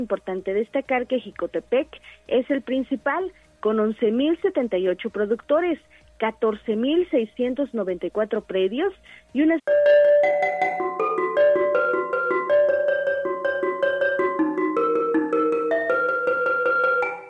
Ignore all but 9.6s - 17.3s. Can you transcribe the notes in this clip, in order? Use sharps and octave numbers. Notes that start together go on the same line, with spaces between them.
D5
D5
D5
F#5
F#5
F#5
F#4
A4
F#4
D5
F#4
B4
F#4
B4
F#4
D5
C#5
C#5
C#5
F#4
C#5
F#4
C#5
C#5
F#4
D#4
F#4
A#4
A#4
D#4
A#4
A#4
E5
B4
B4
B4
B4
B4
B4
G#5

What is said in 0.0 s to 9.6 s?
importante destacar que Jicotepec es el principal, con 11.078 productores, 14.694 predios y una